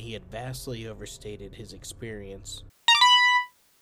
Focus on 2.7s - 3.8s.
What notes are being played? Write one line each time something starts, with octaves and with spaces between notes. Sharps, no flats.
A#5
D6
B5